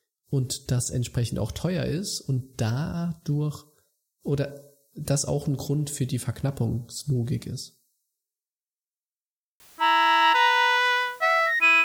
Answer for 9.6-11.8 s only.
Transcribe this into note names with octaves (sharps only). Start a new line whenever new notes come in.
E4 A#5
B4
E5 F#5
A#6
E4 D#7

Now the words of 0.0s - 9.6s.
und das entsprechend auch teuer ist und dadurch oder das auch ein Grund für die Verknappungslogik ist.